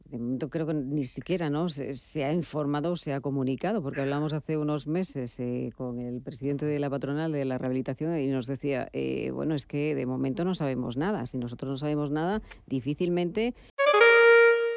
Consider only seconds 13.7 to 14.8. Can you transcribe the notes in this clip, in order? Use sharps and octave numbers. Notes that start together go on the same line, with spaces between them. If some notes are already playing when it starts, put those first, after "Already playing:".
C#5
D5
G#4
A#4